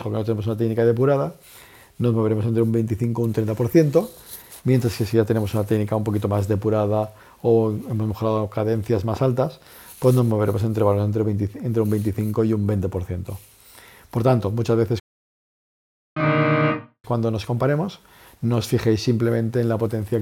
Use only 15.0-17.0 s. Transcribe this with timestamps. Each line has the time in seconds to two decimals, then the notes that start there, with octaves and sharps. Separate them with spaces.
16.16 D#3
16.20 D3
16.24 A#2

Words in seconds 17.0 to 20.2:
cuando nos comparemos, no os fijéis simplemente en la potencia